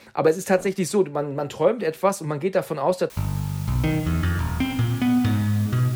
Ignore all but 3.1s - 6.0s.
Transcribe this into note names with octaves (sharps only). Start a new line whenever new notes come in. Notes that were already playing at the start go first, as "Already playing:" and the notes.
G1
B1
D#3
E2
F2
D#1
C4
A#2
B3
G#2
B2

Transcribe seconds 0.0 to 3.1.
Aber es ist tatsächlich so, man, man träumt etwas und man geht davon aus, der